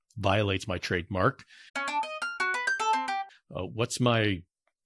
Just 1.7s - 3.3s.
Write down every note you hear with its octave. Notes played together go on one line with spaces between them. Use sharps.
C#4
D4
D#5
F6
F#4
B4
G6
A4
C4
G4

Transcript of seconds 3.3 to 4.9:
Uh, what's my,